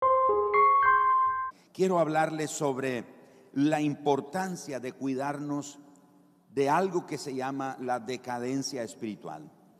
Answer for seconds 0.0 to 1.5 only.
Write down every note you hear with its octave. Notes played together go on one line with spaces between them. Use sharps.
C5 C6
G#4
C#6 C7
C6 G6